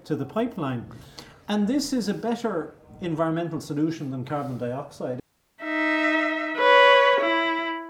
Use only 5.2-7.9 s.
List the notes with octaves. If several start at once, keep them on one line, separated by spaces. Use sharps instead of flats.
D#4 E5
B4 C#5
E4